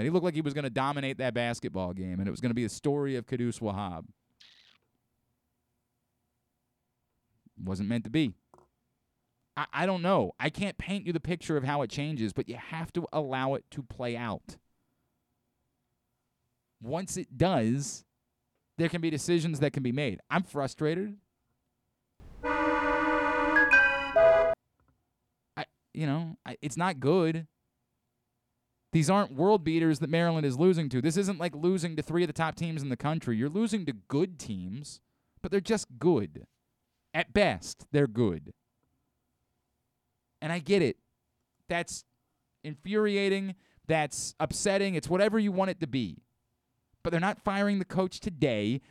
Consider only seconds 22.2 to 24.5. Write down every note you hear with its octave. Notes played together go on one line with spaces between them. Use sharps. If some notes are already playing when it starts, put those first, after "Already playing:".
D4 D#4 B4
G#6
C#4 B5 G6 D#7
C3 G#4 B4 E5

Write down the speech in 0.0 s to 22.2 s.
He looked like he was going to dominate that basketball game, and it was going to be a story of Qudus Wahab. Wasn't meant to be. I, I don't know. I can't paint you the picture of how it changes, but you have to allow it to play out. Once it does, there can be decisions that can be made. I'm frustrated.